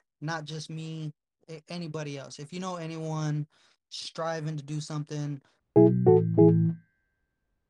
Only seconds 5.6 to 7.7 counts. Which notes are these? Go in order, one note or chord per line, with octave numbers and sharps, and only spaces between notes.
B2 F#3 E4 G#4
A2 E3 F#4 A4
A2 E3 E4 G#4